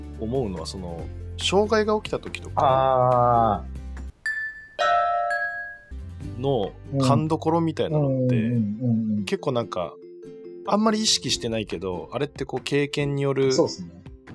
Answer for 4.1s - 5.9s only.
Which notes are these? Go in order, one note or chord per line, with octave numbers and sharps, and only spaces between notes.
A6
D5 D#5 F5 E6 F#6
G#6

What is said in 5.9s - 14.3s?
の勘どころみたいー。なのって、んうん。結構なんか、あんまり意識してないけど、あれってこう経験によるそうですね。